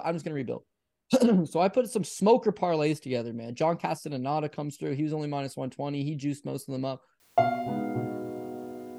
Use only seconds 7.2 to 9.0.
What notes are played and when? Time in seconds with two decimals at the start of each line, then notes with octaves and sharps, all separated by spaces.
7.38 B2 F5
7.66 G#3 B3 D#4
7.95 B2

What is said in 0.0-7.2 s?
like, I'm just gonna rebuild. so I put some smoker parlays together, man. John Castaneda comes through. He was only minus 120. He juiced most of them up.